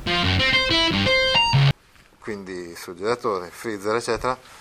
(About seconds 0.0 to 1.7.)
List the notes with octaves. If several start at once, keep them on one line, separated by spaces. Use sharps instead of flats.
F3
F#2
C4
C5
E4
G2
C5
A#5
C#2